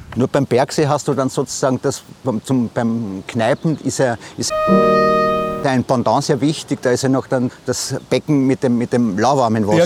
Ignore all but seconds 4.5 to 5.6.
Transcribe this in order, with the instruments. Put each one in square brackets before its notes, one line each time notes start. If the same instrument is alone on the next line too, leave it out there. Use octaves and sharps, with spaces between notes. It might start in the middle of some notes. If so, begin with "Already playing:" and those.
Already playing: [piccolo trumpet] D#5
[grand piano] D#3 G3 A#3 F#4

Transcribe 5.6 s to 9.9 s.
ja ein Pendant sehr wichtig. Da ist ja noch dann das Becken mit dem, mit dem lauwarmen Wasser.